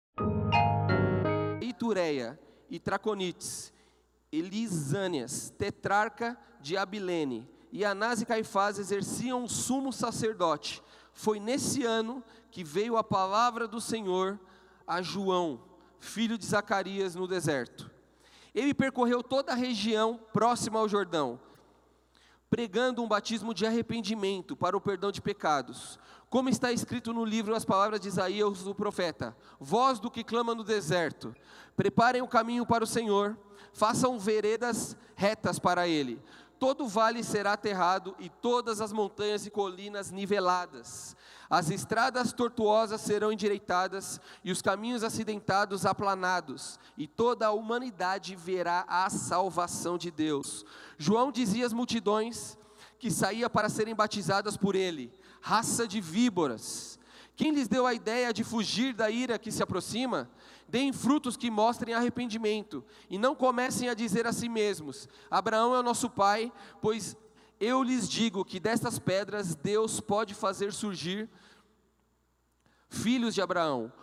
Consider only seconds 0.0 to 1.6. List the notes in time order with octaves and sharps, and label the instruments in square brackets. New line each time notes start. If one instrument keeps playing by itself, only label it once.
[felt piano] F1 G#3 D#6 [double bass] G#2 D#3
[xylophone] F5 G#5 A#5
[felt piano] G1 C2 D3 [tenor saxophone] F#3 [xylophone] F6
[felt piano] D#4 C#7 [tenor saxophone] G#4